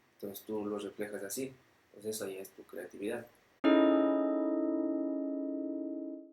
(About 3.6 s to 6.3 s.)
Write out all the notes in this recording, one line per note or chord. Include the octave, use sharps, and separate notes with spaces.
C#4 D#4 E4 G#4 A4 D#5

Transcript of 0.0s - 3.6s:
Entonces, tú lo reflejas así. Entonces, eso ahí es tu creatividad.